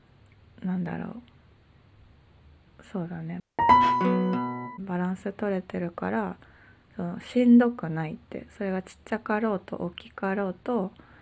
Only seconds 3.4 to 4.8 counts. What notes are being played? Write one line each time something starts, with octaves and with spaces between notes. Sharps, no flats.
A#5
B2 B5
F#3 B3
B2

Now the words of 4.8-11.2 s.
バランス取れてるからそのしんどくないって。それがちっちゃかろうと大きかろうと